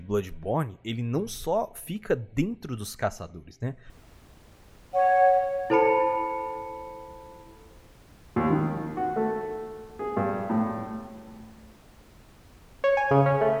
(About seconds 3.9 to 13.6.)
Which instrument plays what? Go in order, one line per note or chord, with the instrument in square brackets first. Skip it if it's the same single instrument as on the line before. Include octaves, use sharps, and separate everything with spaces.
[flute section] C#5 [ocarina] F#5
[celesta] E4 A4 C5 A5 B5 C#7
[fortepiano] D#2
D#3
F#4
A3
G#4
G2
A2
[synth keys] C#5
G#5
C#3
C#4
A3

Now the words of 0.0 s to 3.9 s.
Bloodborne, ele não só fica dentro dos caçadores, né?